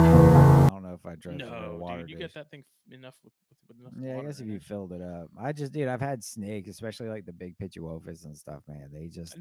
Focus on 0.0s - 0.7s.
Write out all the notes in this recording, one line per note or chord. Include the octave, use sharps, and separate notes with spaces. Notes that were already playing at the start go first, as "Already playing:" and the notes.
Already playing: E2 E3 A5
F#1
F#1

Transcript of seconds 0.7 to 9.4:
don't know if I a no, water dude, you dish. get that thing enough with, with, enough. Yeah, I guess if you filled it up. I just dude, I've had snakes, especially like the big Pituophis and stuff, man. They just they-